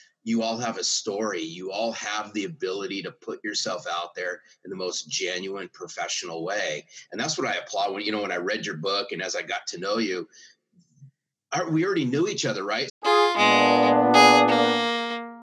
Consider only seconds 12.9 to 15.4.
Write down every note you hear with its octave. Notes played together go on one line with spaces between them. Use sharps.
F4 G#4
A#2 G#3 B3 D4
G#4
A#3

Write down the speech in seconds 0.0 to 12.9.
You all have a story. You all have the ability to put yourself out there in the most genuine, professional way. And that's what I applaud when, you know, when I read your book and as I got to know you, we already knew each other, right?